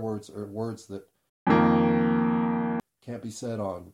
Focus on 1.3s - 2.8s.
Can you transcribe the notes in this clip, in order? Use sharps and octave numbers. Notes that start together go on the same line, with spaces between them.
F2 D#3 A#3